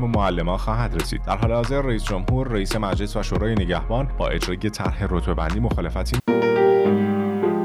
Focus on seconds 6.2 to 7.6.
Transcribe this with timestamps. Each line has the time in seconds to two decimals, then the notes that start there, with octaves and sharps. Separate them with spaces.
6.28 A#2 G3 A#4
6.42 A#4
6.56 G4
6.85 G#2 G3
7.42 F3 G#3